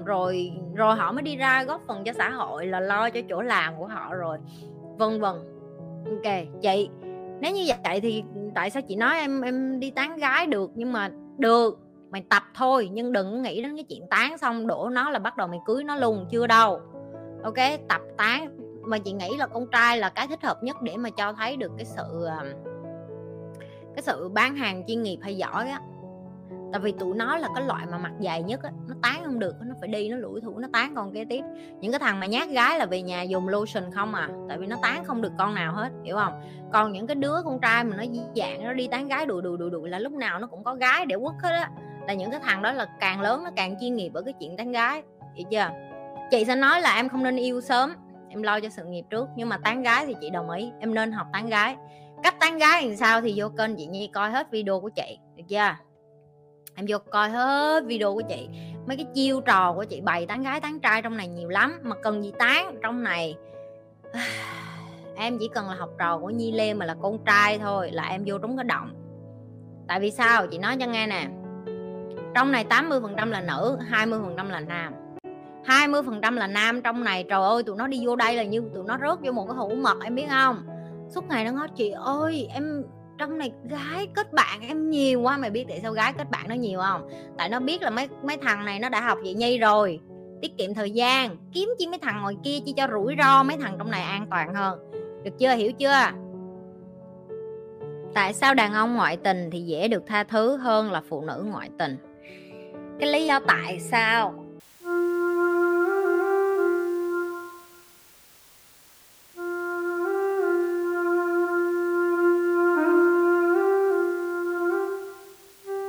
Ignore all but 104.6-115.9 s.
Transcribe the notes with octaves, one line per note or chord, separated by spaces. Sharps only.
F4
G4
F4
G4
F4
F4
G4
F4
F4
F4
D#4
F4
G4
F4
F4
G4
G4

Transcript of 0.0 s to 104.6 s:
Rồi rồi họ mới đi ra góp phần cho xã hội là lo cho chỗ làm của họ rồi, vân vân. Ok, chị, nếu như vậy thì tại sao chị nói em em đi tán gái được? Nhưng mà được, mày tập thôi, nhưng đừng nghĩ đến cái chuyện tán xong đổ nó là bắt đầu mày cưới nó luôn, chưa đâu. Ok, tập tán mà chị nghĩ là con trai là cái thích hợp nhất để mà cho thấy được cái sự ờ, cái sự bán hàng chuyên nghiệp hay giỏi á. Tại vì tụi nó là cái loại mà mặt dài nhất á, nó tán không được, nó phải đi, nó lủi thủ nó tán con kế tiếp. Những cái thằng mà nhát gái là về nhà dùng lotion không à tại vì nó tán không được con nào hết, hiểu không? Còn những cái đứa con trai mà nó dạng, nó đi tán gái đùi đùi đùi đùi là lúc nào nó cũng có gái để quất hết á. Là những cái thằng đó là càng lớn nó càng chuyên nghiệp ở cái chuyện tán gái, hiểu chưa? Chị sẽ nói là em không nên yêu sớm em lo cho sự nghiệp trước, nhưng mà tán gái thì chị đồng ý, em nên học tán gái. Cách tán gái làm sao thì vô kênh chị nhi coi hết video của chị, được chưa? Em vô coi hết video của chị. Mấy cái chiêu trò của chị bày tán gái, tán trai trong này nhiều lắm, mà cần gì tán trong này? Em chỉ cần là học trò của nhi lê mà là con trai thôi, là em vô trúng cái động. Tại vì sao? Chị nói cho nghe nè. Trong này 80% là nữ 20% là nam. 20% là nam trong này. Trời ơi, tụi nó đi vô đây là như tụi nó rớt vô một cái hũ mật, em biết không? Suốt ngày nó nói, chị ơi, em trong này gái kết bạn em nhiều quá. Mày biết tại sao gái kết bạn nó nhiều không? Tại nó biết là mấy mấy thằng này nó đã học vậy nhi rồi. Tiết kiệm thời gian, kiếm chi mấy thằng ngoài kia chỉ cho rủi ro mấy thằng trong này an toàn hơn. Được chưa? Hiểu chưa? Tại sao đàn ông ngoại tình thì dễ được tha thứ hơn là phụ nữ ngoại tình? Cái lý do tại sao